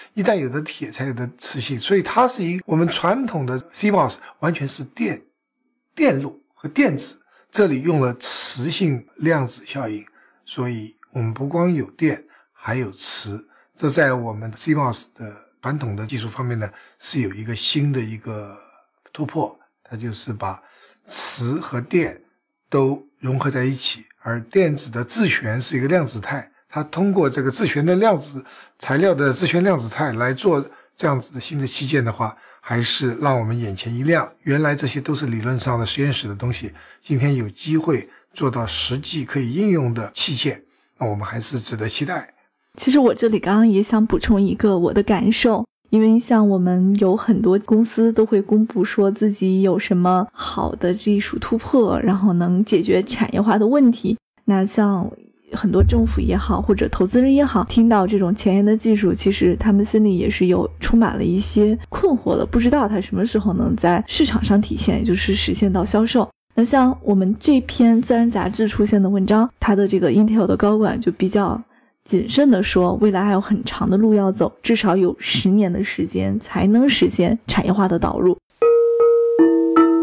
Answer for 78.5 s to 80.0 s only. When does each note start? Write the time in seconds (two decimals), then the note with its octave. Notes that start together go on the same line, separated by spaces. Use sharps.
78.62 A#4
79.00 A#4
79.39 E4
79.76 E4 E6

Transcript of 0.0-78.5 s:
一旦有的铁才有的磁性，所以它是一我们传统的 CMOS 完全是电 电路和电子，这里用了磁性量子效应，所以我们不光有电，还有磁。这在我们 CMOS 的传统的技术方面呢，是有一个新的一个 突破，它就是把。磁和电都融合在一起，而电子的自旋是一个量子态，它通过这个自旋的量子材料的自旋量子态来做这样子的新的器件的话，还是让我们眼前一亮。原来这些都是理论上的实验室的东西，今天有机会做到实际可以应用的器件，那我们还是值得期待。其实我这里刚刚也想补充一个我的感受。因为像我们有很多公司都会公布说自己有什么好的技术突破，然后能解决产业化的问题。那像很多政府也好，或者投资人也好，听到这种前沿的技术，其实他们心里也是有充满了一些困惑的，不知道它什么时候能在市场上体现，也就是实现到销售。那像我们这篇自然杂志出现的文章，它的这个 Intel 的高管就比较。谨慎地说，未来还有很长的路要走，至少有十年的时间才能实现产业化的导入。